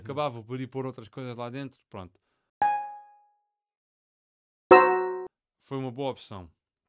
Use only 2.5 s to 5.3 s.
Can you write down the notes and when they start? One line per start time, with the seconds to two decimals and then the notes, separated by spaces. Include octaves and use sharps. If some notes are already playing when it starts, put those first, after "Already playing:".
2.62 G#5
4.71 F#4 C5 A#5 E6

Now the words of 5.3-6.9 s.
Foi uma boa opção.